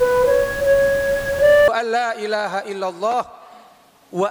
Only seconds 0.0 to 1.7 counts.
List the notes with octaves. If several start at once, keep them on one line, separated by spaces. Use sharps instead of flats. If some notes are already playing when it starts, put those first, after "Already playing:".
Already playing: B4
C#5
C#5
D5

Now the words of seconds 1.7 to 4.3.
an la ilaha illallah wa